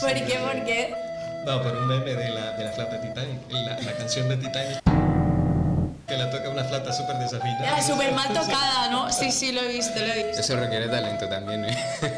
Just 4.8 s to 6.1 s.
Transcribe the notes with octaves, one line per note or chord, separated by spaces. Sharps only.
E1 F2 D3 D#3